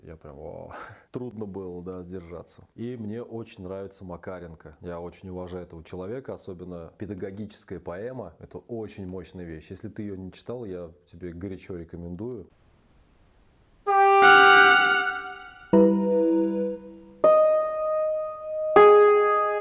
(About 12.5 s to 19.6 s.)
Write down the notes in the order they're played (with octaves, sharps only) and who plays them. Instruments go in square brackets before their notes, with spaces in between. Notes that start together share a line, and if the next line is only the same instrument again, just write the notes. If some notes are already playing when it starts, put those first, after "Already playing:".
[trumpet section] G4
[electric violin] F#5 F6
[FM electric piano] G3 E4 B4 A#5
[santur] D#5
G#4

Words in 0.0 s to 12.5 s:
Я прям, о, трудно было, да, сдержаться. И мне очень нравится Макаренко. Я очень уважаю этого человека, особенно педагогическая поэма. Это очень мощная вещь. Если ты ее не читал, я тебе горячо рекомендую.